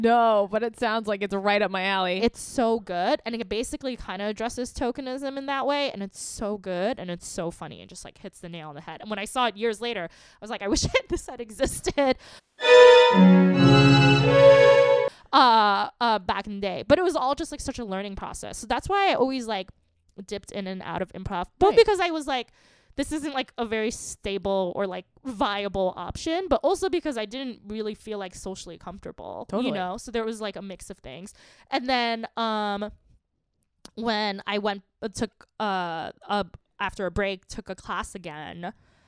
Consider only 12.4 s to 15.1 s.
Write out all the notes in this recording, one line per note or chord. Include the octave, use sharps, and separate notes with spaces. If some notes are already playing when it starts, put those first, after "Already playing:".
A#4 B4 D#5 D#6 A6
F#3 C#4
B1 C#3 F3 G#4 E6 F#6
A4 B4 C#5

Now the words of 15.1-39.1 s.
uh, uh, back in the day. But it was all just like such a learning process. So that's why I always like dipped in and out of improv, both Right. because I was like. This isn't like a very stable or like viable option, but also because I didn't really feel like socially comfortable, Totally. you know. So there was like a mix of things, and then um, when I went uh, took uh, a after a break took a class again